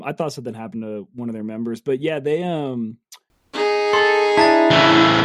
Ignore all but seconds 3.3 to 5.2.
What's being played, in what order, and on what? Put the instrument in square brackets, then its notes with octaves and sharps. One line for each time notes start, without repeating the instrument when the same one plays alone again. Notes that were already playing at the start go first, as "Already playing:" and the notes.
[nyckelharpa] D#4 G#4
[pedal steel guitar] A4 [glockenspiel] C6
[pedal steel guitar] D4 E4 [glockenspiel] A5 A#5 A6
[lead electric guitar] C#3 E3